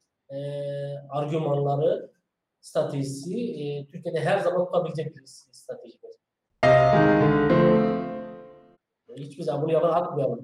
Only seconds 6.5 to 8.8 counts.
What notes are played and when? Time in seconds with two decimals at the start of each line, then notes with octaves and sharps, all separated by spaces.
6.63 C3 D#5 F5
6.93 D#3 G#3
7.21 D3
7.50 F3 A3 C4